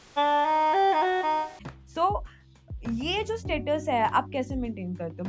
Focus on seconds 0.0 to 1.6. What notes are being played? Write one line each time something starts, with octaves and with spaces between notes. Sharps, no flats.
D4
D#4
G4
D#4
F#4
D#4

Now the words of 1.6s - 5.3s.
सो so, ये जो स्टेटस है आप कैसे मेंटेन करते हो?